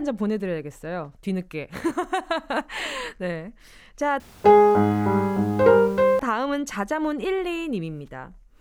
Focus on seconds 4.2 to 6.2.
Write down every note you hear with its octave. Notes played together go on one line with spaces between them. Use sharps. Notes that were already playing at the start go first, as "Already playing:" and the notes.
G#3 G#4
G#2
G3
G#2
C5
G3 A#4
C5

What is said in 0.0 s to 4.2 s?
한잔 보내드려야겠어요. 뒤늦게. 네. 자,